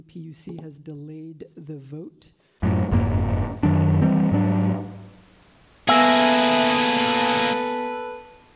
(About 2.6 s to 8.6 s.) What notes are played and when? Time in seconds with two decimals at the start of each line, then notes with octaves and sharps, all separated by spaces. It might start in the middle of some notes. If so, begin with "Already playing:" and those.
2.63 F#2 A2
2.91 F#1 F2 G#2 A#3
3.63 F#2 D#3 F#3 D4
4.02 E3 G3 C4
4.32 G#2 F#3 D4
5.89 A#3 B3 G#4 A4 B4 E5 G#5 A#6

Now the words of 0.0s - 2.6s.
PUC has delayed the vote